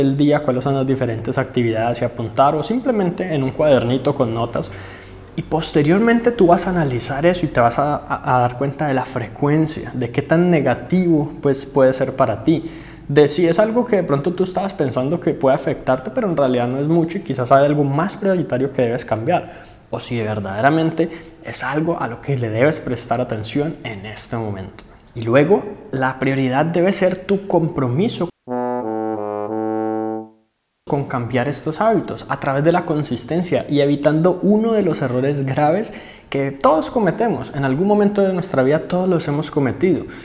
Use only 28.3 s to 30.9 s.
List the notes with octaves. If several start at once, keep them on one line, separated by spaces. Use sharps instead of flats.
B2
A2
G#2
A2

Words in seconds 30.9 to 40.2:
con cambiar estos hábitos a través de la consistencia y evitando uno de los errores graves que todos cometemos. En algún momento de nuestra vida todos los hemos cometido.